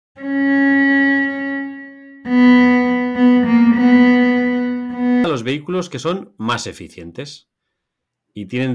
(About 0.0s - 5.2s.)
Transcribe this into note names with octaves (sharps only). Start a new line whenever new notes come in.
C#4
B3
B3
A#3
B3
B3